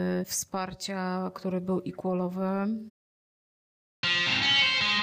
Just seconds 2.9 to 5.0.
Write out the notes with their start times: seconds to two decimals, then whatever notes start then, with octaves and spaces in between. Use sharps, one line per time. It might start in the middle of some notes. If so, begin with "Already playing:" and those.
4.04 F3
4.26 G#2 C3
4.42 C#4
4.62 C5
4.81 G#3